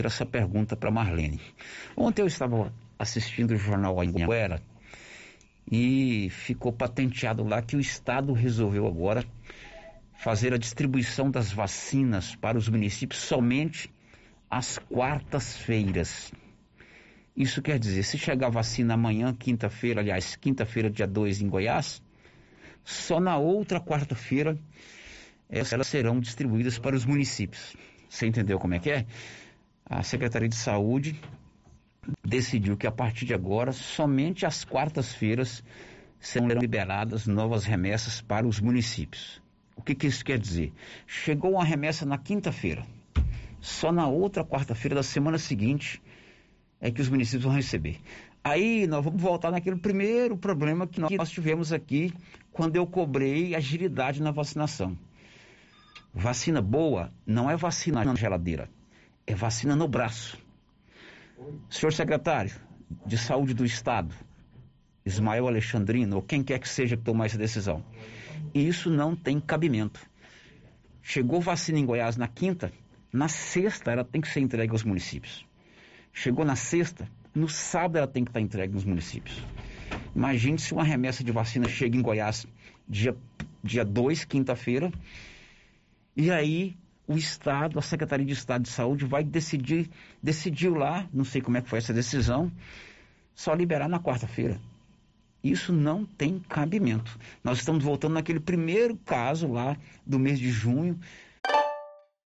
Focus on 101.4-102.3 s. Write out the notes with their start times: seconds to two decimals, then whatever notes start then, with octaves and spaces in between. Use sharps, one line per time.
101.45 G5
101.49 D5
101.54 A5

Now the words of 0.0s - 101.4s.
essa pergunta para Marlene. Ontem eu estava assistindo o jornal Anguera e ficou patenteado lá que o Estado resolveu agora fazer a distribuição das vacinas para os municípios somente às quartas-feiras. Isso quer dizer, se chegar a vacina amanhã, quinta-feira, aliás, quinta-feira, dia 2 em Goiás, só na outra quarta-feira elas serão distribuídas para os municípios. Você entendeu como é que é? A Secretaria de Saúde decidiu que a partir de agora, somente às quartas-feiras, serão liberadas novas remessas para os municípios. O que, que isso quer dizer? Chegou uma remessa na quinta-feira. Só na outra quarta-feira da semana seguinte é que os municípios vão receber. Aí nós vamos voltar naquele primeiro problema que nós tivemos aqui quando eu cobrei agilidade na vacinação. Vacina boa não é vacina na geladeira, é vacina no braço. Senhor secretário de Saúde do Estado, Ismael Alexandrino, ou quem quer que seja que tomar essa decisão, isso não tem cabimento. Chegou vacina em Goiás na quinta, na sexta ela tem que ser entregue aos municípios. Chegou na sexta, no sábado ela tem que estar entregue nos municípios. Imagine se uma remessa de vacina chega em Goiás dia 2, dia dois, quinta-feira, e aí o Estado, a Secretaria de Estado de Saúde vai decidir, decidiu lá, não sei como é que foi essa decisão, só liberar na quarta-feira. Isso não tem cabimento. Nós estamos voltando naquele primeiro caso lá do mês de junho,